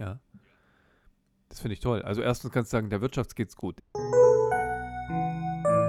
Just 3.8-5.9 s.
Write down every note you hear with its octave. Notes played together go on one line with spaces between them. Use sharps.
C#2 B2 G#4
B4
A4
B1 B2 F#5
C#2 C#3 E3
A2 E3 D5